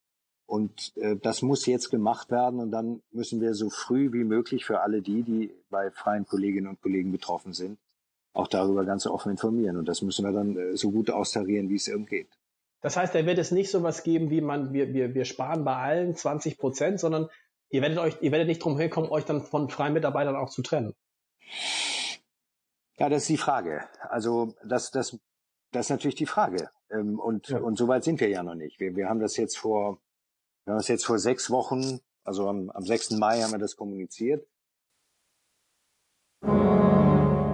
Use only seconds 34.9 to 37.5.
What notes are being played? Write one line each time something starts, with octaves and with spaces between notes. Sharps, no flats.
G1 D2 F#3 G#3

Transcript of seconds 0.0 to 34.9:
Und äh, das muss jetzt gemacht werden und dann müssen wir so früh wie möglich für alle die, die bei freien Kolleginnen und Kollegen betroffen sind, auch darüber ganz offen informieren. Und das müssen wir dann äh, so gut austarieren, wie es irgend geht. Das heißt, da wird es nicht so was geben, wie man, wir, wir, wir sparen bei allen 20 Prozent, sondern ihr werdet euch, ihr werdet nicht drum herkommen, euch dann von freien Mitarbeitern auch zu trennen. Ja, das ist die Frage. Also das, das, das ist natürlich die Frage. Ähm, und, ja. und so weit sind wir ja noch nicht. Wir, wir haben das jetzt vor, wir haben das jetzt vor sechs Wochen, also am, am 6. Mai haben wir das kommuniziert.